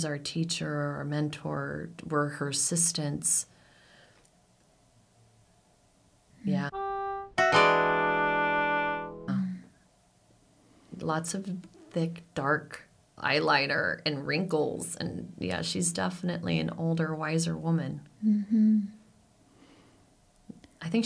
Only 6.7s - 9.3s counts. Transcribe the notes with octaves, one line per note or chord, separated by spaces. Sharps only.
G4
F#4 E5
E3 G#3 D4 D5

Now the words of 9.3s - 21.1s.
Mm-hmm. Lots of thick, dark eyeliner and wrinkles. And yeah, she's definitely an older, wiser woman. Mm-hmm. I think